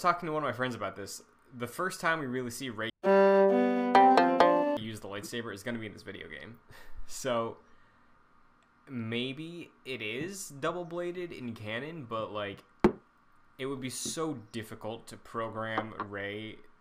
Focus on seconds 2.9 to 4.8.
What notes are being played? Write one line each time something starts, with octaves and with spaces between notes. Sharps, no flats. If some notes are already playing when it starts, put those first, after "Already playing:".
G3
B3
G3 C4
F3
F3 D4